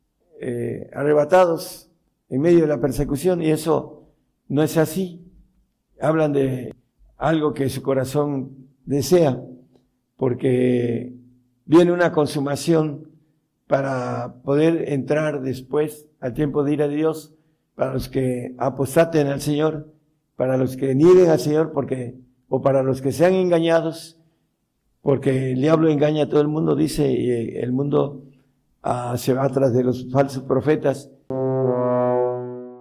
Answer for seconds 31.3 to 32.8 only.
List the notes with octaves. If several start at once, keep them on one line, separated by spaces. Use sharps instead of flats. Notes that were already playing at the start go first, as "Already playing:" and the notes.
Already playing: C3
B2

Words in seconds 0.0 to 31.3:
eh, arrebatados en medio de la persecución y eso no es así. Hablan de algo que su corazón desea, porque viene una consumación para poder entrar después al tiempo de ir a Dios, para los que apostaten al Señor, para los que nieguen al Señor, porque, o para los que sean engañados, porque el diablo engaña a todo el mundo, dice, y el mundo ah, se va atrás de los falsos profetas,